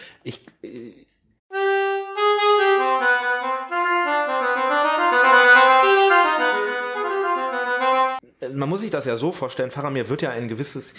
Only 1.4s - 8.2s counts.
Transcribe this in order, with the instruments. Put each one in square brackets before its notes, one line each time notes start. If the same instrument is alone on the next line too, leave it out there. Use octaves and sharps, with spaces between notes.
[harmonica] G4
G#4
G#4
G4
C4
B3
B3
C4
F4
F4
D4
C4
B3
C4
D4
D#4
F4
B3
C4
B3
B3
C4
C4
G4
G4
F4
D#4
B3
G#3
B3
B3
G#4
F4
G4
F4
C4
B3
B3
C4
C4